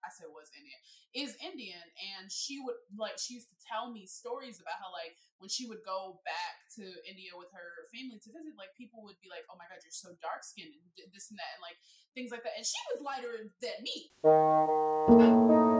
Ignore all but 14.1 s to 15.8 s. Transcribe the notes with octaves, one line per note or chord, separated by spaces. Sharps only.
D#3
D#3
A2 A#3
D#4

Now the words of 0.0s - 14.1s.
I said was Indian is Indian, and she would like she used to tell me stories about how like when she would go back to India with her family to visit, like people would be like, "Oh my God, you're so dark skinned," and this and that, and like things like that. And she was lighter than me.